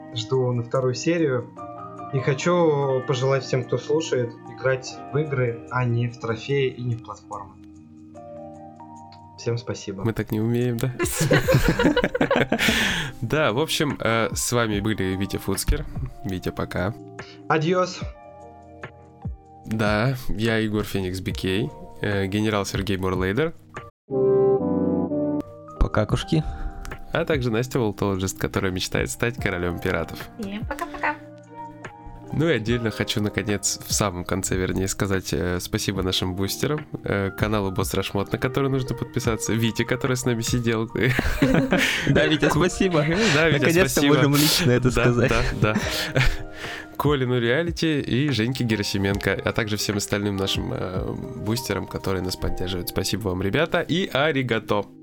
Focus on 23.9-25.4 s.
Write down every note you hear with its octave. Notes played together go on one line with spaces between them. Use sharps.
D2 C3 G3 C4 G4
F#2 E3 B3 D4
F#2 D3 F#3 A3 D4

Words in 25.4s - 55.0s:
Пока, кушки. А также Настя Волтологист, которая мечтает стать королем пиратов. И пока-пока. Ну и отдельно хочу, наконец, в самом конце, вернее, сказать э, спасибо нашим бустерам, э, каналу Boss Rush Mode, на который нужно подписаться, Вите, который с нами сидел. Да, Витя, спасибо. Да, Витя, Наконец-то можем лично это сказать. Да, да. Колину Реалити и Женьке Герасименко, а также всем остальным нашим э, бустерам, которые нас поддерживают. Спасибо вам, ребята, и аригато.